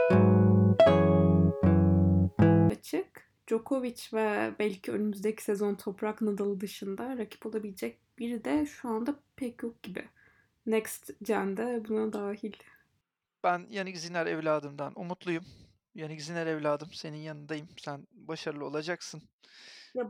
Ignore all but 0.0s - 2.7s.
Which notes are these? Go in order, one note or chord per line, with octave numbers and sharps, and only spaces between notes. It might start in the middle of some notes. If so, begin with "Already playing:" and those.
Already playing: B4 E5
G#2 F#3
E5
F#2 E3 G#4 C#5
F#2 E3
G#2 E3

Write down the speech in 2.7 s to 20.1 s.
açık. Djokovic ve belki önümüzdeki sezon Toprak Nadal'ı dışında rakip olabilecek biri de şu anda pek yok gibi. Next Gen'de buna dahil. Ben Yannick Zinner evladımdan umutluyum. Yannick Zinner evladım senin yanındayım. Sen başarılı olacaksın. Ya